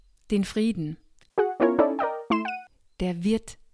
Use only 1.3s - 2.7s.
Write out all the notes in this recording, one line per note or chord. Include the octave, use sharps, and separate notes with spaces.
F#4 G#4 F#5
B3 C#4 E4 F4 A#4 C#5
C#4 D#4 E4 A4 D5
A#4 D5 D#5 G5
A3 E4 C6 E7
F#5 D#7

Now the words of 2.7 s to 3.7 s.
der wird